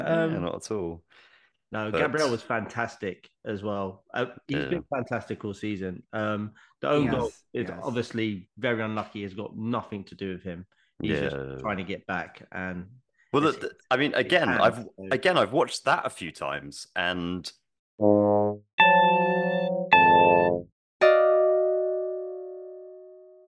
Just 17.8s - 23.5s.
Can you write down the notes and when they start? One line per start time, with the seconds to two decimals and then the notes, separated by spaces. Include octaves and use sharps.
18.00 G#2
18.80 F3 F#3 A5
19.93 G#1 F2 A5
21.01 F#4 D5 D#5 F5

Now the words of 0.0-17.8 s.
yeah, um, not at all. No, But- Gabriel was fantastic as well. Uh, he's Yeah. been fantastic all season. Um, the own He goal is he has. obviously very unlucky. Has got nothing to do with him. He's Yeah. just trying to get back, and Well, It's- the, the- I mean, again, hands, I've so- again I've watched that a few times, and